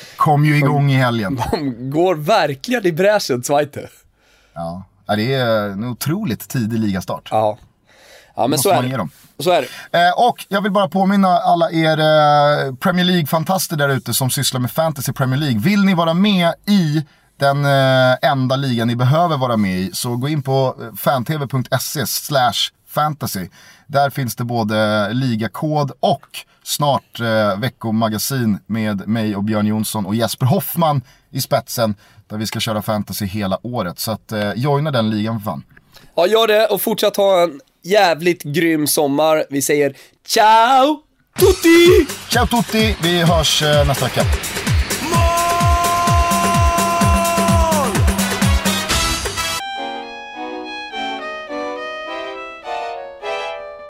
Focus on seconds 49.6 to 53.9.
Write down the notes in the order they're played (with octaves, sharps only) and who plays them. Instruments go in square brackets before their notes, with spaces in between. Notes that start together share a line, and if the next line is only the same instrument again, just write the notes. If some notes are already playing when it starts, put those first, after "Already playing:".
Already playing: [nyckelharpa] G5
[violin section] A#3 C#4 F4 G#4
[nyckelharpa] G#5
[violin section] B3 D#4 F#4
[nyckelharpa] G#5
[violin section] A3 C#4 F#4 A4 [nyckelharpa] G5
[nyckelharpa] D#5
[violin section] B3 D4 F#4 B4 [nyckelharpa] D5
[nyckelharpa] D#5
[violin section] E4 G4 C5 E5 G5
[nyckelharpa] E5
[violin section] F4 A#4 D#5 F#5 A5 [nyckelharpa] D5
[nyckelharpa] C#5
[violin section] G#4 B4 E5 G5 [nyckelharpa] D5
[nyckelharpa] D5